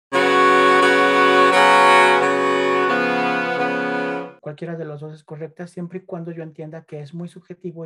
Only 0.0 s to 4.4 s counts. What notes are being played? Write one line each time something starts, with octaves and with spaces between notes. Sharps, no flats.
C#3 F#3 B3 F#4
C#3 F#3 B3 F#4
C#3 F#3 B3 F#4
C#3 F#3 B3 F#4
C#3 F3 B3
C#3 F3 B3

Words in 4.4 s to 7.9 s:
Cualquiera de los dos es correcta siempre y cuando yo entienda que es muy subjetivo